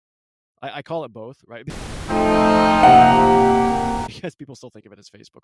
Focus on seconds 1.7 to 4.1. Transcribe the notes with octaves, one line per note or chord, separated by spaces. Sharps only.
F3 A3 C4 D#4
C3 A#3 G4 F#5 A#5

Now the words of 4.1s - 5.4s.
Because people still think of it as Facebook,